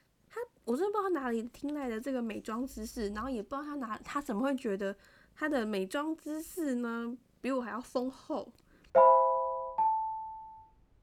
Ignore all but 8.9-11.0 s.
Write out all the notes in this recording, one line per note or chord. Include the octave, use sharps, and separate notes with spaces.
C5 E5 G#5 B5
A5